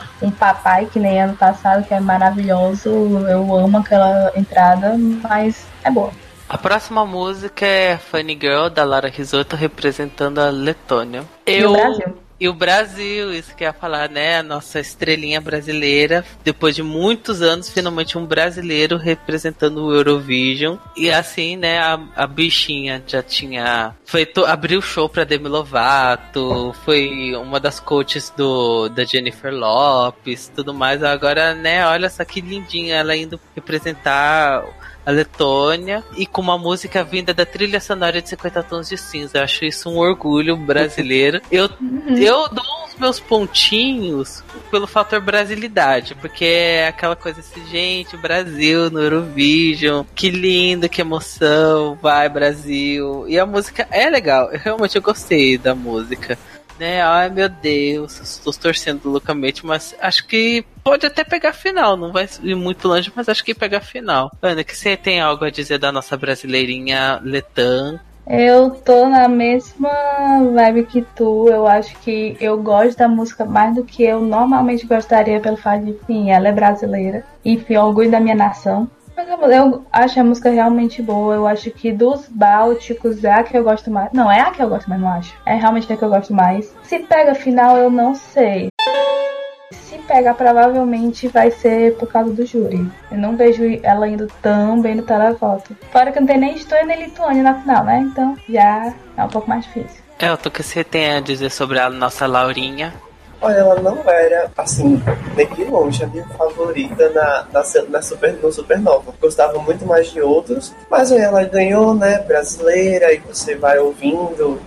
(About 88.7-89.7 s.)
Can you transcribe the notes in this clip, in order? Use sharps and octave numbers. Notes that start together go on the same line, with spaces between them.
A5
C5
C#5